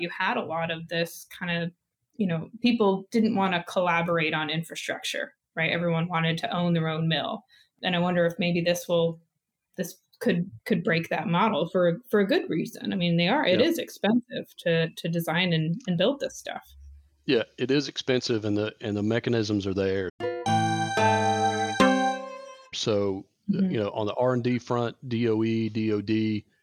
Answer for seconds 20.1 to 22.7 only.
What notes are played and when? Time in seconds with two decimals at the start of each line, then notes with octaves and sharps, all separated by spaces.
20.20 F4 B4
20.46 A2 E3 G5
20.97 G#2 A3 C5 A5
21.80 G3 C4 C5 C#5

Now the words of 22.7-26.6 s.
So mm-hmm. you know, on the R and D front, DOE, DOD,